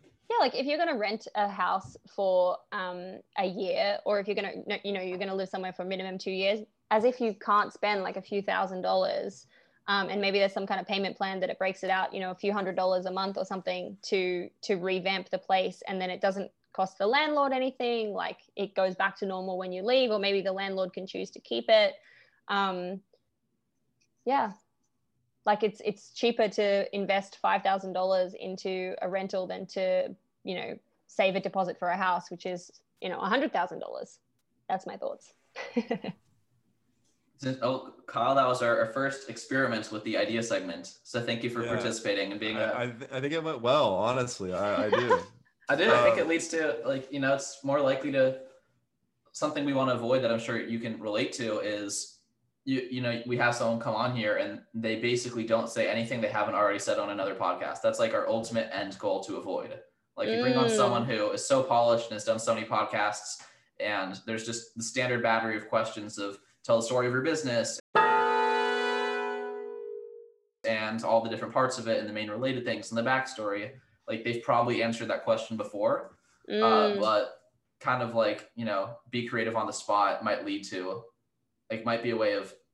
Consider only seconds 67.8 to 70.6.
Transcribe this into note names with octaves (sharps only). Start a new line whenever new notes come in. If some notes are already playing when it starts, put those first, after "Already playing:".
B3 C4 G#4 A#4 B4 A5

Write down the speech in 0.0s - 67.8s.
yeah like if you're going to rent a house for um, a year or if you're going to you know you're going to live somewhere for minimum two years as if you can't spend like a few thousand dollars um, and maybe there's some kind of payment plan that it breaks it out you know a few hundred dollars a month or something to to revamp the place and then it doesn't cost the landlord anything like it goes back to normal when you leave or maybe the landlord can choose to keep it. Um, yeah. Like it's it's cheaper to invest five thousand dollars into a rental than to you know save a deposit for a house, which is you know a hundred thousand dollars. That's my thoughts. oh, Kyle, that was our, our, first experiment with the idea segment. So thank you for yeah. participating and being. I, th- I, think it went well. Honestly, I, I do. I do. Um, I think it leads to like you know it's more likely to something we want to avoid that I'm sure you can relate to is you you know we have someone come on here and they basically don't say anything they haven't already said on another podcast that's like our ultimate end goal to avoid like you bring on mm. someone who is so polished and has done so many podcasts and there's just the standard battery of questions of tell the story of your business